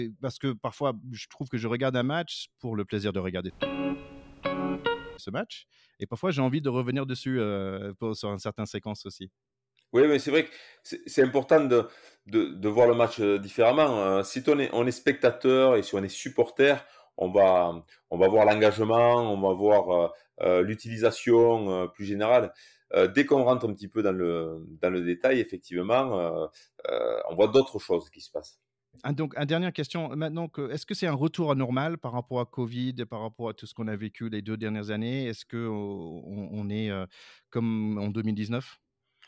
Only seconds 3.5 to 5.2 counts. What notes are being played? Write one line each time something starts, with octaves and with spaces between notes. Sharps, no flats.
D3 F#3 C#4 C#5
D3 F#3 C#4 C#5
A#4